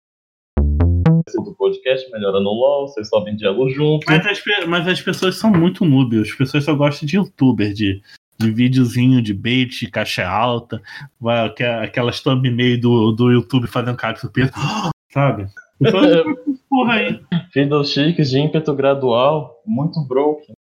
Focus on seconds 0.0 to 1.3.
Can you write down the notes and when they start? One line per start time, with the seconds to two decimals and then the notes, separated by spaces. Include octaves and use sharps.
0.57 D2
0.80 F2
1.06 E3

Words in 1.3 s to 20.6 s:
se o podcast melhora no LOL, vocês sobem diálogo junto. Mas as, mas as pessoas são muito noob. As pessoas só gostam de youtuber, de, de videozinho de bait, de caixa alta, vai, aque- aquelas thumbnail do, do YouTube fazendo cara de surpresa. Sabe? Pessoas- Porra aí. Fiddlesticks de ímpeto gradual, muito broken.